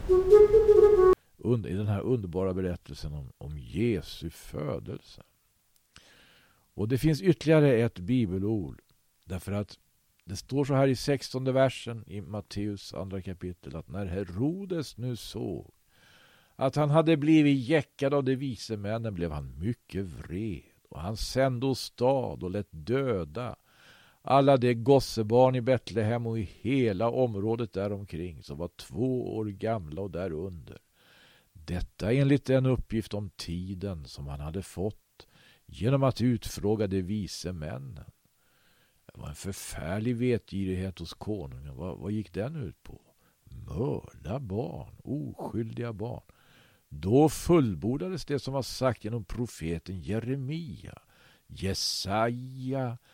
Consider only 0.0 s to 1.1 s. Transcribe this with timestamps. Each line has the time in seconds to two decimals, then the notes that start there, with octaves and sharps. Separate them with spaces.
0.08 F#4
0.30 G#4
0.53 A4
0.67 G#4
0.75 F#4
0.81 G#4
0.95 F#4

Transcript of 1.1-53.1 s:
i den här underbara berättelsen om, om Jesu födelse. Och det finns ytterligare ett bibelord därför att det står så här i sextonde versen i Matteus andra kapitel att när Herodes nu såg att han hade blivit jäckad av de vise männen blev han mycket vred och han sände åstad och lät döda alla de gossebarn i Betlehem och i hela området däromkring som var två år gamla och därunder. Detta enligt den uppgift om tiden som han hade fått genom att utfråga de vise männen. Det var en förfärlig vetgirighet hos konungen. Vad, vad gick den ut på? Mörda barn, oskyldiga barn. Då fullbordades det som var sagt genom profeten Jeremia. Jesaja,